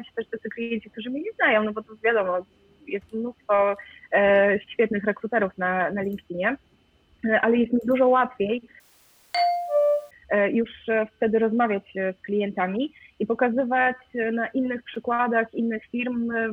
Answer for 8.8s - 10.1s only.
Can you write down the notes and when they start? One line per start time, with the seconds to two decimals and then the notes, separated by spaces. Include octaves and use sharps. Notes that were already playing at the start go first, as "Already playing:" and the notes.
9.34 F5
9.70 D5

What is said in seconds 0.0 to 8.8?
się też tacy klienci, którzy mnie nie znają, no bo to wiadomo, jest mnóstwo e, świetnych rekruterów na, na LinkedInie, e, ale jest mi dużo łatwiej